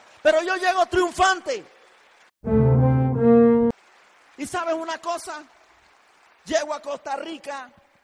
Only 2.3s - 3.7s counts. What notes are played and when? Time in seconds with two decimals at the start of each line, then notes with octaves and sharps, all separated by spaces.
2.47 D2 C3 A3
2.81 C4
3.17 A#3